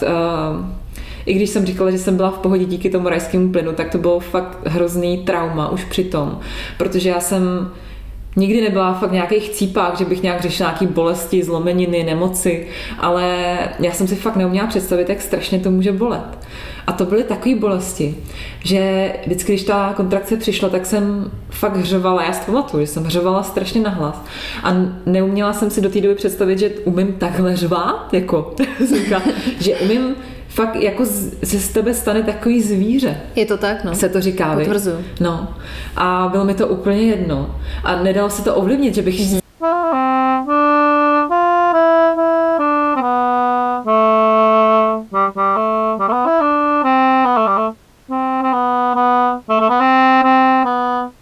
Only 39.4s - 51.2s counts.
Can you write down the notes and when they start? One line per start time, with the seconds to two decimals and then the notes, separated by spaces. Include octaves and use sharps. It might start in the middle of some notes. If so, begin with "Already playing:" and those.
39.62 E4
39.72 F4
39.83 E4
39.93 C4
40.47 D4
41.31 F4
41.73 E4
42.17 E4
42.59 D4
42.96 C4
43.01 B3
43.86 A3
45.14 G3
45.37 G3
45.56 A3
45.99 G3
46.08 A3
46.12 B3
46.26 E4
46.41 D4
46.84 C4
47.25 B3
47.37 A3
47.47 G3
47.57 A3
48.10 C4
48.42 C4
48.53 B3
48.95 B3
49.49 A3
49.60 A3
49.69 B3
49.80 C4
50.23 C4
50.65 B3